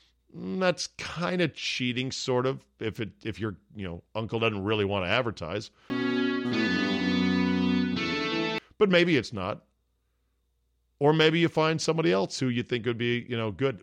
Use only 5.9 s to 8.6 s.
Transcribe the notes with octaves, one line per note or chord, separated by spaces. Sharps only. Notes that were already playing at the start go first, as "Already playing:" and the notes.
Already playing: B2 C#4
B2
A2 B3
F#2
G2
F#2
F#2
E2 A3
D3
E3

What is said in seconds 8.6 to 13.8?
but maybe it's not. Or maybe you find somebody else who you think would be, you know, good.